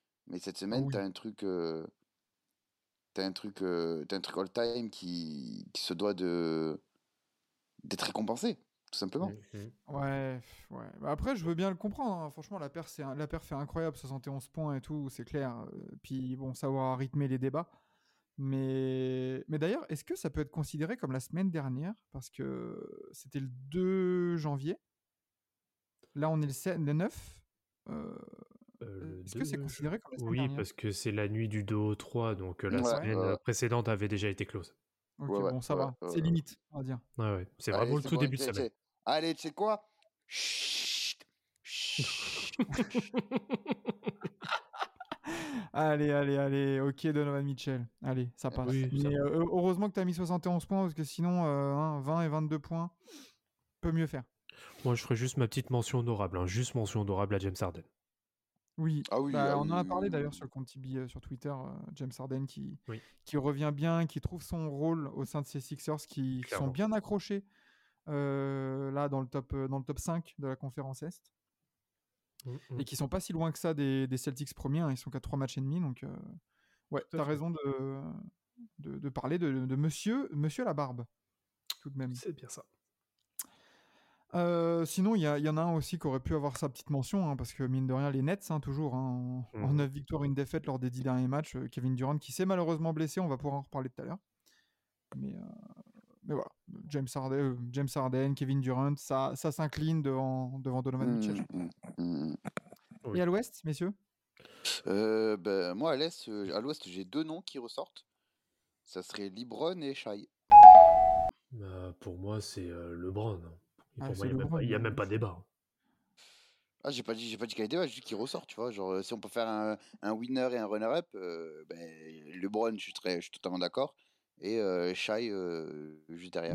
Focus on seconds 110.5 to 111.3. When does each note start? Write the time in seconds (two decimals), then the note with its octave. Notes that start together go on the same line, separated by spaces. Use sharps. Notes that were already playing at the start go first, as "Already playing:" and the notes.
110.51 G#5
110.63 F#5
110.75 E5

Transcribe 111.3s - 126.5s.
Bah, pour moi, c'est euh, LeBron. Hein. Et Ah, pour c'est moi, il n'y a, même pas- il y a même pas débat. Ah, j'ai pas dit, j'ai pas dit qu'il y avait débat, j'ai dit qu'il ressort, tu vois. Genre, euh, si on peut faire un, un winner et un runner-up, euh, ben, LeBron, je suis, très, je suis totalement d'accord. Et euh, Shai, euh, juste derrière.